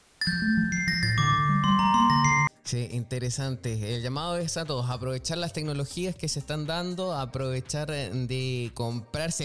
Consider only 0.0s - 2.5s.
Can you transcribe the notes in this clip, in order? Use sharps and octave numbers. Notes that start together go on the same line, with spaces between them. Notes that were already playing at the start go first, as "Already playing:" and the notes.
A6
F3 G6
A3
F3
F3 C7
F3 A#6
A2 A6
D3 D6
D3
G3
G3 C6
G3 A#5
A#3 C6
D3 A#6
D3 C7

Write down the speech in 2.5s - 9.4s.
Sí, interesante. El llamado es a todos, aprovechar las tecnologías que se están dando, aprovechar eh, de comprarse